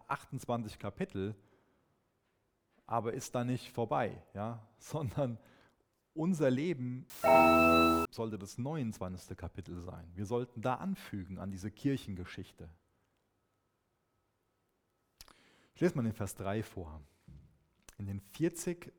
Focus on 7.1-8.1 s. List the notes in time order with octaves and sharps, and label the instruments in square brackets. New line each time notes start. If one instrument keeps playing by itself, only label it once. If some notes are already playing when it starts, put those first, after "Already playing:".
[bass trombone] E2 [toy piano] E5 G5 A#5 [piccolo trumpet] E6